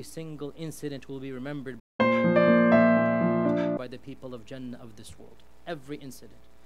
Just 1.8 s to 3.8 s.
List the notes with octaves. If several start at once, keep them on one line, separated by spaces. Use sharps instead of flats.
A#2 C5
F3
D5
A#3
A#2 E5
A#2
F3
D4